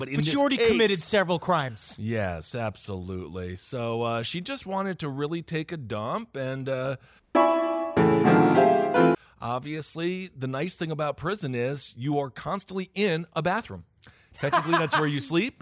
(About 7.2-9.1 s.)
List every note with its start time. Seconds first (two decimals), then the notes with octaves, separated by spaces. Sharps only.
7.35 E4 D5 E5 G#5 B5 C#6
7.97 A2 C#3 E3 A3
8.24 G#2 B2 D3 D#3 F3
8.54 G4 G#4 C5 E5 F5
8.94 E3 A3 C4 F4 B4